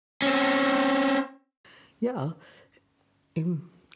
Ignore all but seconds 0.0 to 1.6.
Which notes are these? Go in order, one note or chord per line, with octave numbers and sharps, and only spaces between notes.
C4 C#4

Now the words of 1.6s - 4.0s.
Ja, im